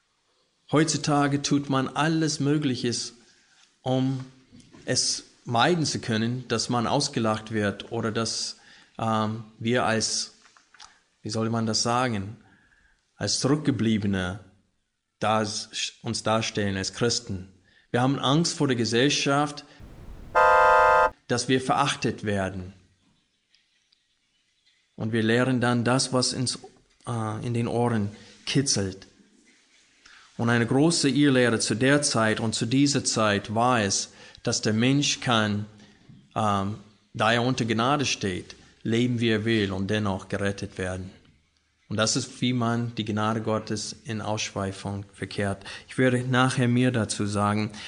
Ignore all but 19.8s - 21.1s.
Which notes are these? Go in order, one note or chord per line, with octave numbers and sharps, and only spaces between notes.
B4 C5 D#5 F5 A5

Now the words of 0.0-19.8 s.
Heutzutage tut man alles Mögliches, um es meiden zu können, dass man ausgelacht wird oder dass ähm, wir als, wie soll man das sagen, als Zurückgebliebene uns darstellen als Christen. Wir haben Angst vor der Gesellschaft,